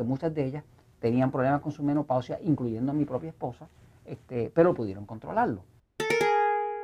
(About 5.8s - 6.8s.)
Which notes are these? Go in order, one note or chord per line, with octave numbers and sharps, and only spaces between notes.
A4
A#4
G#4